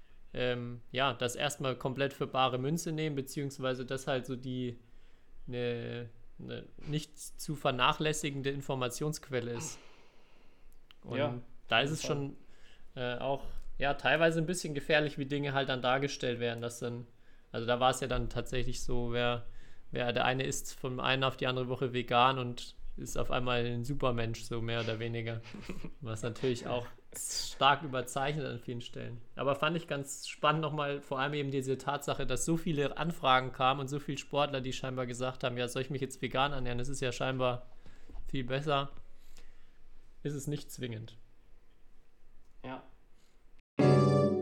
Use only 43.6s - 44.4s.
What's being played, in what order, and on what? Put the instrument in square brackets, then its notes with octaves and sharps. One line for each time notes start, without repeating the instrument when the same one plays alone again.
[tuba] G2 [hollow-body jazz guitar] C#3 [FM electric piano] G#3 F#4 [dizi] D5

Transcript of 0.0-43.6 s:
ähm, ja, das erstmal komplett für bare Münze nehmen, beziehungsweise dass halt so die eine, eine nicht zu vernachlässigende Informationsquelle ist. Und ja. da ist es schon äh, auch, ja, teilweise ein bisschen gefährlich, wie Dinge halt dann dargestellt werden. Das dann, also da war es ja dann tatsächlich so, wer, wer der eine ist vom einen auf die andere Woche vegan und ist auf einmal ein Supermensch, so mehr oder weniger. Was natürlich auch stark überzeichnet an vielen Stellen. Aber fand ich ganz spannend nochmal, vor allem eben diese Tatsache, dass so viele Anfragen kamen und so viele Sportler, die scheinbar gesagt haben, ja, soll ich mich jetzt vegan ernähren? Das ist ja scheinbar viel besser. Ist es nicht zwingend. Ja.